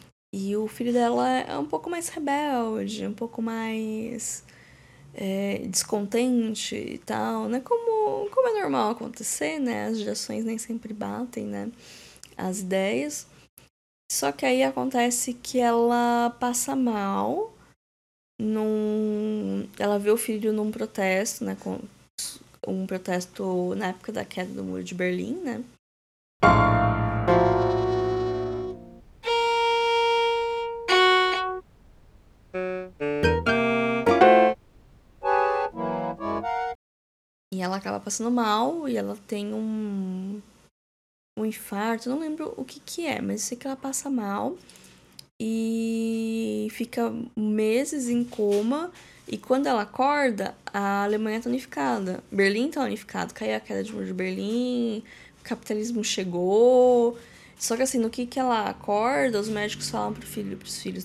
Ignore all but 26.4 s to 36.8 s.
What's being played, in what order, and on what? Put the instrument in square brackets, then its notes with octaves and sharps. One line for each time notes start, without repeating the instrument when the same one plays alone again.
[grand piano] A#1 A2 [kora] G#3 A#3 [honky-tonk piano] F5 C#6
[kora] F3 A#3 E4 [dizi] F#4
[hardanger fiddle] A#4
F#4
[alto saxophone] F#3
D3
[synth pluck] E2 G6 D#7 [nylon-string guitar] A#4
[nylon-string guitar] C3 [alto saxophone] A#3 [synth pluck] F6 G6
[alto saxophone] C#4 [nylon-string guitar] E4 F4 [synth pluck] A#4 D6
[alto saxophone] A3 [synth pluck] F#4 [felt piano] C5 F#5
[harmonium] G4 G#4 B4 C#5 G#5 A5
E3 F#3 A#3 E4
F#2 G#3 E4 C#5 D5
A#4 F5 F#5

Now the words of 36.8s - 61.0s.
E ela acaba passando mal e ela tem um, um infarto, não lembro o que que é, mas sei que ela passa mal e fica meses em coma. E quando ela acorda, a Alemanha tá unificada. Berlim tá unificado. Caiu a queda de muro de Berlim, o capitalismo chegou. Só que assim, no que, que ela acorda, os médicos falam pro filho, pros filhos,